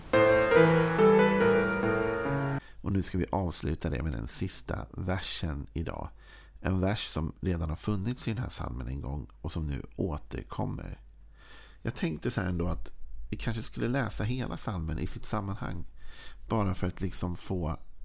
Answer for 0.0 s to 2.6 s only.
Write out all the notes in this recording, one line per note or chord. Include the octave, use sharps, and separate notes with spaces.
A2 C5
A#4
E3 B4
G3 A4
B4
A2 A#4
A2
C#3